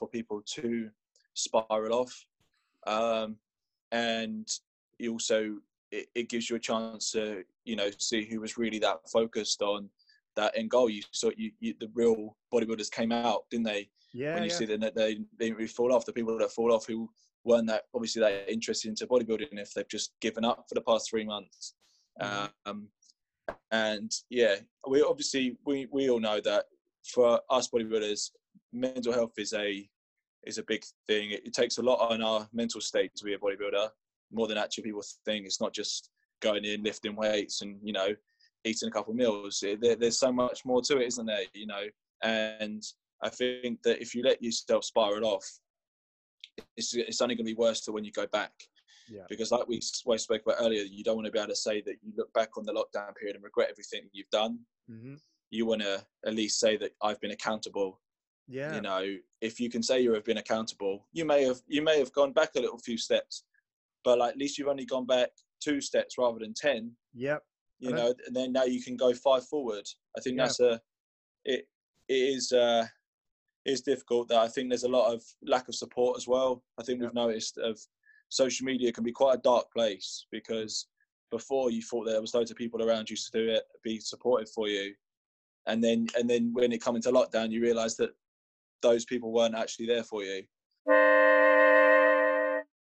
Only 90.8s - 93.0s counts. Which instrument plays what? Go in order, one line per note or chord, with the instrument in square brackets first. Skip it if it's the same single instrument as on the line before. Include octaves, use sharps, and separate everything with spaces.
[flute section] D4 C5 D#5